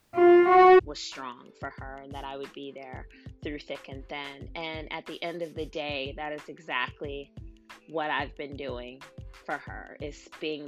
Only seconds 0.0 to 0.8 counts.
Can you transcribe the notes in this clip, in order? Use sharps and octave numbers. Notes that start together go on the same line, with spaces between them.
F4
F#4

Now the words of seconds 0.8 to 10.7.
was strong for her and that I would be there through thick and thin. And at the end of the day, that is exactly what I've been doing for her is being